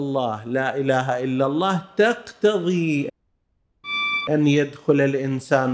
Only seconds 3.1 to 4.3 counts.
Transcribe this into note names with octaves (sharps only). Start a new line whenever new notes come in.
D6